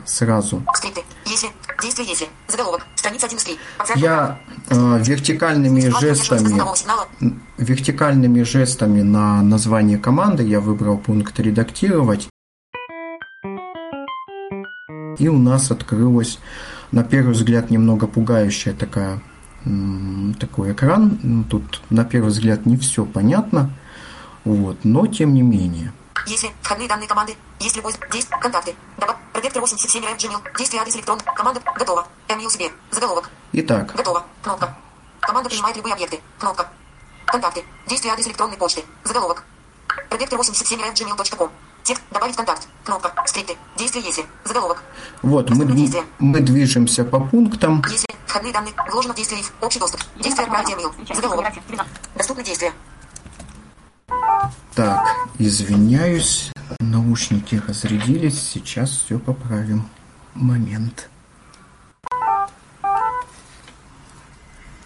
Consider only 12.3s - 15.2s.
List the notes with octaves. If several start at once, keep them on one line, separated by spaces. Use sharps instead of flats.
B4
E4
G6
G3
F#4
E4
C#4
C6
G4
G3
F#6
D#3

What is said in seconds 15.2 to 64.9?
и у нас открылась, на первый взгляд, немного пугающая такая такой экран. Тут, на первый взгляд, не все понятно, вот, но тем не менее. Если входные данные команды, есть любой действие, контакты, добав, прожектор 87 в Gmail, действие адрес электрон, команда, готово, Эмил себе, заголовок, Итак, готово, кнопка. Команда принимает любые объекты, кнопка. Контакты, действие адрес электронной почты, заголовок. Прожектор 87 в Gmail.com. Текст, добавить контакт, кнопка, скрипты, действие если, заголовок. вот мы, Действие. мы движемся по пунктам. Если входные данные вложено в действие if, общий доступ, действие отправить email, заголовок. Доступны действия. Так, извиняюсь, наушники разрядились, сейчас все поправим. Момент.